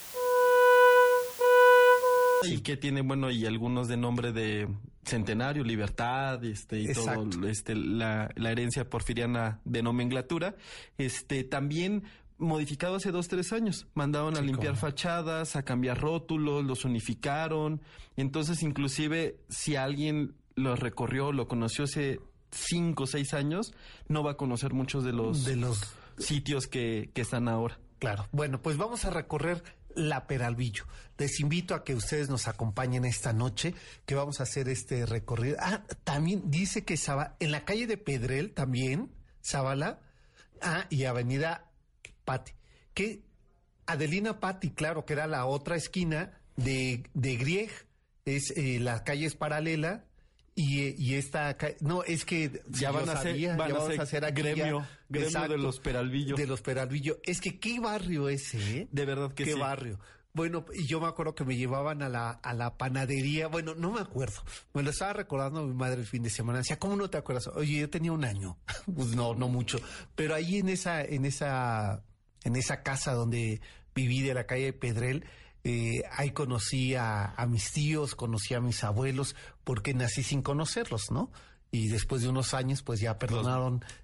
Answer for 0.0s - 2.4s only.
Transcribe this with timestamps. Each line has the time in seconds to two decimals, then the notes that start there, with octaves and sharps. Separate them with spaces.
0.17 B4
1.41 B4
2.03 B4